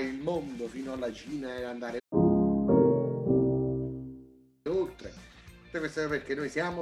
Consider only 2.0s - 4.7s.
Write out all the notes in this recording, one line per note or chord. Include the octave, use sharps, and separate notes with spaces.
C#2 C#3 F3 G#3 D#4
F1 F2 C3 D#3 A#4 C#5
C2 C3 G3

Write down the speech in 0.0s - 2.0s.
il mondo fino alla Cina e andare